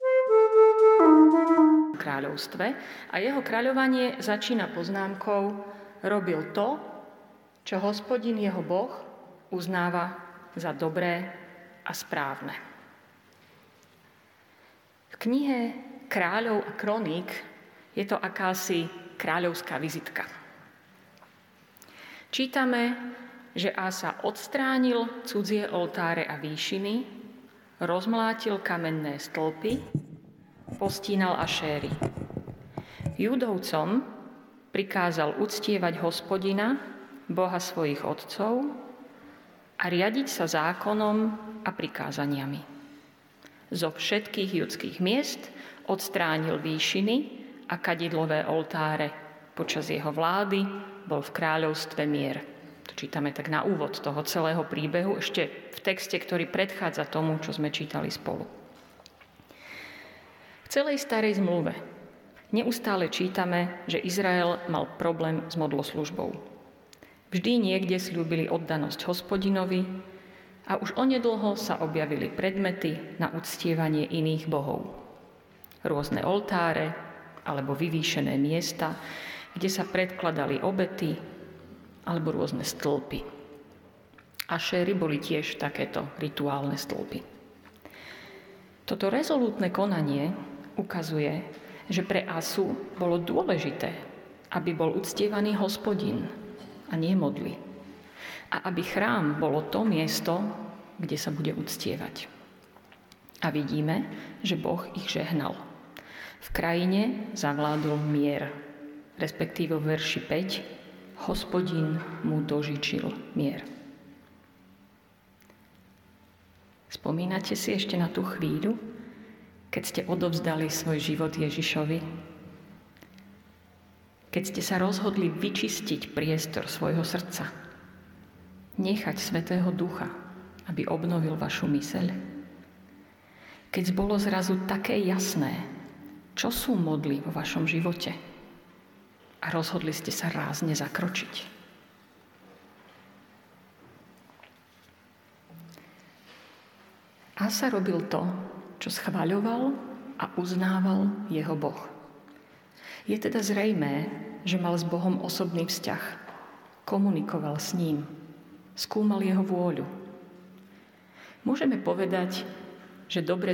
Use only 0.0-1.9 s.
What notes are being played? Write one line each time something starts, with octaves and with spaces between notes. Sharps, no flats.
C5
A4
A4
A4
E4
D#4
E4
E4
D#4